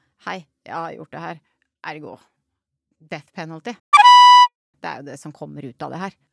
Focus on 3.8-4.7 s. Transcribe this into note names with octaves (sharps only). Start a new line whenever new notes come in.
D6
G#5
B5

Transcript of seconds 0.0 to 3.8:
hei, jeg har gjort det her, ergo death penalty.